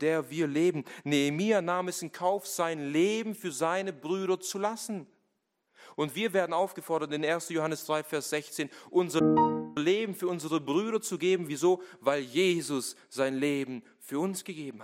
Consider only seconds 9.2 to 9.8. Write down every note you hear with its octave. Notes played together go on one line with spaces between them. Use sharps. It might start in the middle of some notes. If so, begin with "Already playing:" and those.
Already playing: D#3 A#3 D#4
A#5